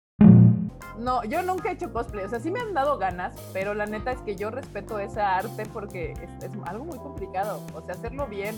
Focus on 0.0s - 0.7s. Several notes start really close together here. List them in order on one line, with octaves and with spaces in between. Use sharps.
G#3 F3 A#2